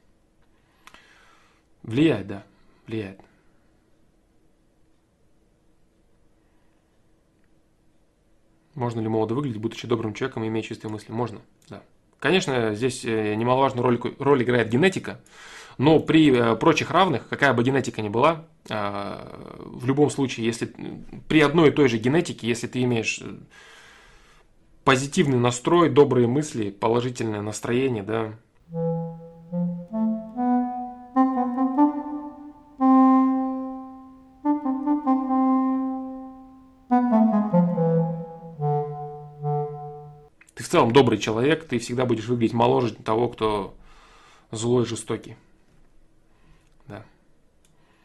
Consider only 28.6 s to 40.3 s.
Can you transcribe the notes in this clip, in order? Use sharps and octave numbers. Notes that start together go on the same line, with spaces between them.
E3
F3
A3
B3
C4
B3
C4
D4
C4
D4
C4
D4
C4
C4
B3
A3
G#3
F3
E3
D3
D3